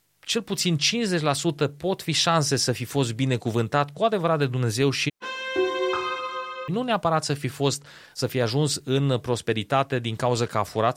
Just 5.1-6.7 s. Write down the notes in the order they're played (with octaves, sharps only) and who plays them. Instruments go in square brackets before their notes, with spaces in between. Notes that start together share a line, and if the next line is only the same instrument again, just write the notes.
[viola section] C5
[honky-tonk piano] F#4
D#6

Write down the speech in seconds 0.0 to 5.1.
cel puțin 50% pot fi șanse să fi fost binecuvântat cu adevărat de Dumnezeu și